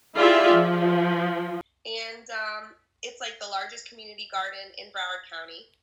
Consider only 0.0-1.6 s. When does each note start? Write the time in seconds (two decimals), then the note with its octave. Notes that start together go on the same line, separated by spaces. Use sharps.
0.15 E4 F4 G4 G#4 D5 E5
0.53 F3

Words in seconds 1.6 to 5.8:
and um, it's like the largest community garden in Broward County.